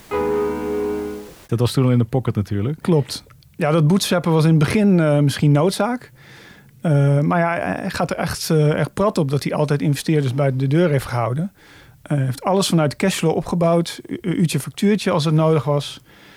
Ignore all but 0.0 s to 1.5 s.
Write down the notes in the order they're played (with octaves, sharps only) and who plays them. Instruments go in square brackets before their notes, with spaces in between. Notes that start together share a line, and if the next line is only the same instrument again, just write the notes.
[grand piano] D#2 [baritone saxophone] G#3 [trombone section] B3 D#4 [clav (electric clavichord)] G#4 B4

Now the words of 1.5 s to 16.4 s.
Dat was toen al in de pocket natuurlijk. Klopt. Ja, dat bootstrappen was in het begin eh, misschien noodzaak. Eh, maar ja, hij gaat er echt, eh, echt prat op dat hij altijd investeerders buiten de deur heeft gehouden. Hij heeft alles vanuit cashflow opgebouwd. U- uurtje factuurtje als het nodig was.